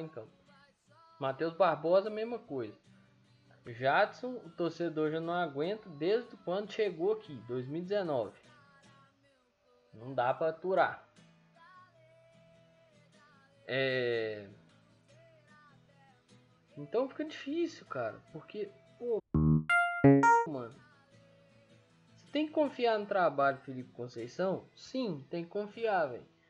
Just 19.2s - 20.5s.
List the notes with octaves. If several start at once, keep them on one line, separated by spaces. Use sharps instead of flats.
D#2
F5
C#3
A#4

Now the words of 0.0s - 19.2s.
em campo. Matheus Barbosa, mesma coisa. Jadson, o torcedor já não aguenta desde quando chegou aqui, 2019. Não dá para aturar. É... Então fica difícil, cara. Porque, pô,